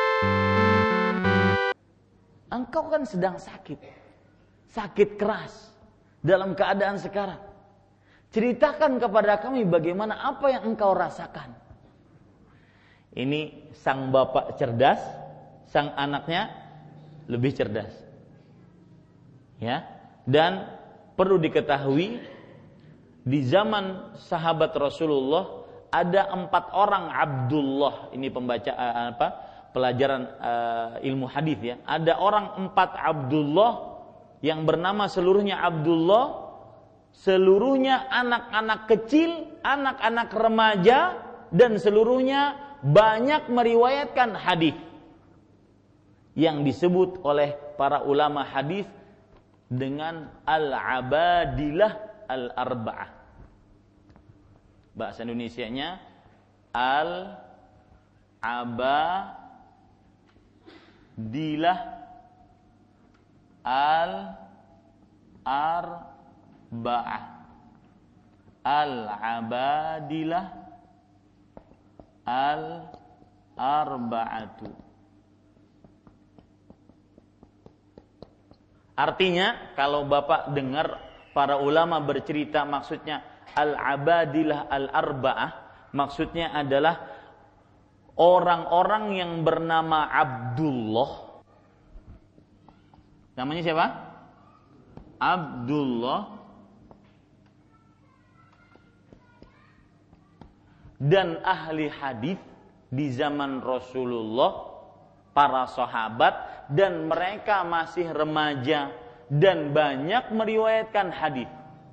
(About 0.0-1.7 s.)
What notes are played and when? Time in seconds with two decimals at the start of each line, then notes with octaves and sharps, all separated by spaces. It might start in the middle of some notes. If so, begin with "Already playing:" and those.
Already playing: A4 C5
0.22 G2
0.57 A3
0.90 F#3
1.24 G2 G4 B4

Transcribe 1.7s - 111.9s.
Engkau kan sedang sakit. Sakit keras dalam keadaan sekarang. Ceritakan kepada kami bagaimana apa yang engkau rasakan. Ini sang bapak cerdas, sang anaknya lebih cerdas. Ya. Dan perlu diketahui di zaman sahabat Rasulullah ada empat orang Abdullah. Ini pembaca eh, apa? Pelajaran uh, ilmu hadis ya. Ada orang empat Abdullah yang bernama seluruhnya Abdullah seluruhnya anak-anak kecil, anak-anak remaja, dan seluruhnya banyak meriwayatkan hadis yang disebut oleh para ulama hadis dengan al-abadilah al-arba'ah. Bahasa Indonesianya al-abadilah al-ar arba'ah al-abadilah al-arba'atu Artinya kalau Bapak dengar para ulama bercerita maksudnya al-abadilah al-arba'ah maksudnya adalah orang-orang yang bernama Abdullah namanya siapa? Abdullah dan ahli hadis di zaman Rasulullah, para sahabat dan mereka masih remaja dan banyak meriwayatkan hadis.